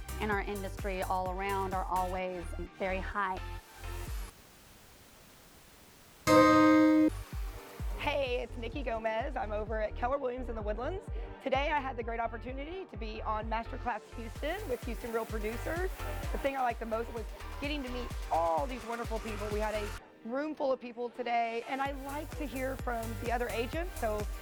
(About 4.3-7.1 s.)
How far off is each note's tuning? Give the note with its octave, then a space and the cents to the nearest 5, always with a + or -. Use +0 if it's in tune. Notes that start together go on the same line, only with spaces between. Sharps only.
D#4 +0 C5 +0